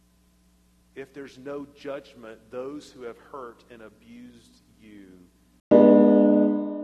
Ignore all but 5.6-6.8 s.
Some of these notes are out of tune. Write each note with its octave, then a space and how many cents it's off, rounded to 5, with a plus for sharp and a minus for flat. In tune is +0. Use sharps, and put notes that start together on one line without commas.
G#3 +0 B3 -20 D4 +35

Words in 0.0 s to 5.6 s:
If there's no judgment, those who have hurt and abused you